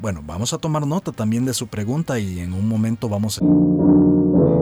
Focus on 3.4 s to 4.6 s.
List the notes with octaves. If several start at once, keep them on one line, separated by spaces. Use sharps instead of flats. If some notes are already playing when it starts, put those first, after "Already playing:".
Already playing: F2 D3 F#3 A#3 D#4
F2 D3 F#3 A#3 D#4
E2 C#3 E3 A3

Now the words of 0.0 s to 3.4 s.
Bueno, vamos a tomar nota también de su pregunta y en un momento vamos a